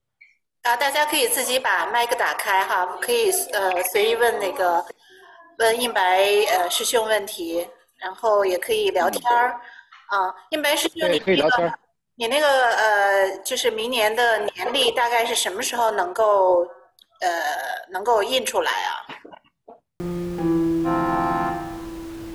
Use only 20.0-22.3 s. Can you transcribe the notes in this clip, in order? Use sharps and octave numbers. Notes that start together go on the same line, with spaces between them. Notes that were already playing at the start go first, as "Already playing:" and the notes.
Already playing: F3
E3
D2 C3 F3 C4 F4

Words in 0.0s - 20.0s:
啊，大家可以自己把麦克打开哈，可以呃随意问那个问印白呃师兄问题，然后也可以聊天儿啊。印白师兄，你那个你那个呃，就是明年的年历大概是什么时候能够呃能够印出来啊？